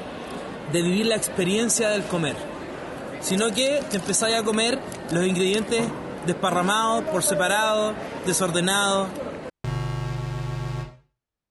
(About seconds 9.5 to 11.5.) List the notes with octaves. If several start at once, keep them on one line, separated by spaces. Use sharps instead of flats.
G1 B2